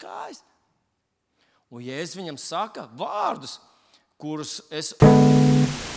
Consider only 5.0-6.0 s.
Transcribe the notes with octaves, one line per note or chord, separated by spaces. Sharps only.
D3 G#3 B3